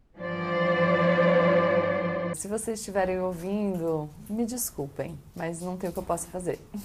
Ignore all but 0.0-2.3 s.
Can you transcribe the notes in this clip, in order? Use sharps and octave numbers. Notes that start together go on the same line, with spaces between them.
G2 E3 F3 B3 C5 D5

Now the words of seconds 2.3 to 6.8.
Se vocês estiverem ouvindo, me desculpem, mas não tem o que eu possa fazer.